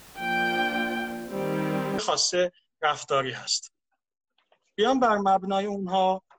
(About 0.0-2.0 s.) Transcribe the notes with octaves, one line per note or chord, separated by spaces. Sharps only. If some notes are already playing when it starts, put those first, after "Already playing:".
F3 A#3 D4 F4 G5
D#3 G3 C4